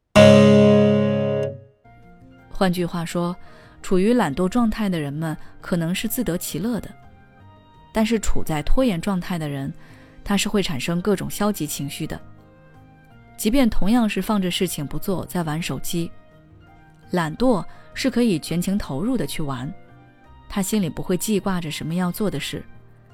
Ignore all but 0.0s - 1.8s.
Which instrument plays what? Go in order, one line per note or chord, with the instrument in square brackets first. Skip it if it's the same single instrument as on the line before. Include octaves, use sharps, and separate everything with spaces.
[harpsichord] G#2 C#3 G#3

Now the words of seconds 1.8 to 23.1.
换句话说，处于懒惰状态的人们可能是自得其乐的，但是处在拖延状态的人，他是会产生各种消极情绪的。即便同样是放着事情不做，在玩手机。懒惰是可以全情投入的去玩，他心里不会记挂着什么要做的事，